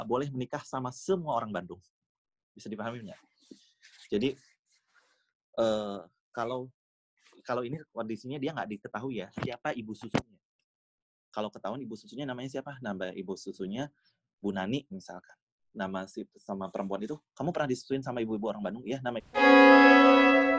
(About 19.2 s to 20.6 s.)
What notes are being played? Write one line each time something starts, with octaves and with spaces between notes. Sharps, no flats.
B3 C#4 G#4 C5 C#5
E5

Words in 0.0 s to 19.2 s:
boleh menikah sama semua orang Bandung. Bisa dipahami nggak? Jadi uh, kalau kalau ini kondisinya dia nggak diketahui ya siapa ibu susunya. Kalau ketahuan ibu susunya namanya siapa? Nama ibu susunya Bu Nani misalkan. Nama si sama perempuan itu, kamu pernah disusuin sama ibu-ibu orang Bandung? Iya, nama